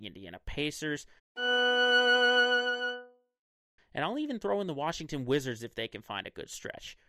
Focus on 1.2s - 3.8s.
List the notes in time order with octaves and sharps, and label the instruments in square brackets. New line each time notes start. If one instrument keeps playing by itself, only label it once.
[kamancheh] B3 F#6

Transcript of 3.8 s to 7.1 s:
and I'll even throw in the Washington Wizards if they can find a good stretch.